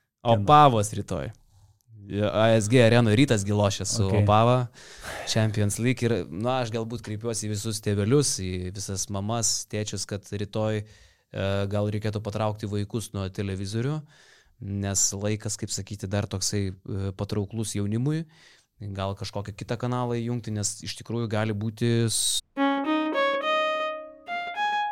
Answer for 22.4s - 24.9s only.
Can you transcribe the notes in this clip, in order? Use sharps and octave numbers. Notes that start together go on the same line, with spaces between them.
C#4
D#4
C#5
D#5
F5
G#5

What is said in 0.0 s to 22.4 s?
O Kieno? pavos rytoj. ASG arenoje rytas gilošė su Okay. Opava, Champions League ir, na, aš galbūt kreipiuosi į visus tėvelius, į visas mamas, tėčius, kad rytoj e, gal reikėtų patraukti vaikus nuo televizorių, nes laikas, kaip sakyti, dar toksai e, patrauklus jaunimui. Gal kažkokią kitą kanalą įjungti, nes iš tikrųjų gali būti